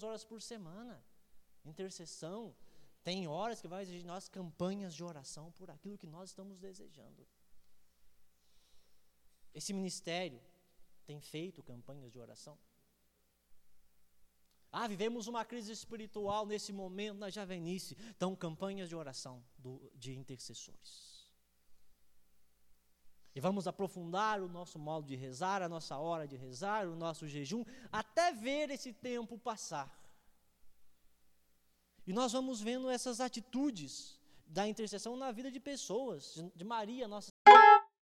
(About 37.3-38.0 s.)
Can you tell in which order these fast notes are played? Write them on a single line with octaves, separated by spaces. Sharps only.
G#4 B4 A4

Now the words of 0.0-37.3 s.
horas por semana. Intercessão tem horas que vai exigir de nós campanhas de oração por aquilo que nós estamos desejando. Esse ministério tem feito campanhas de oração. Ah, vivemos uma crise espiritual nesse momento na Javenice. Então, campanhas de oração do, de intercessores. E vamos aprofundar o nosso modo de rezar, a nossa hora de rezar, o nosso jejum, até ver esse tempo passar. E nós vamos vendo essas atitudes da intercessão na vida de pessoas, de Maria, Nossa